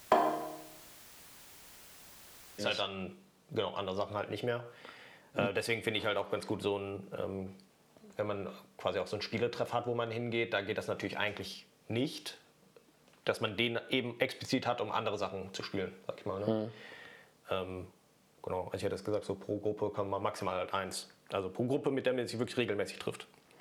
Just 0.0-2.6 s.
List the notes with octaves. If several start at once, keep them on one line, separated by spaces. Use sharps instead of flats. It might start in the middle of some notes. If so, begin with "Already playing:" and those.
D#3 F4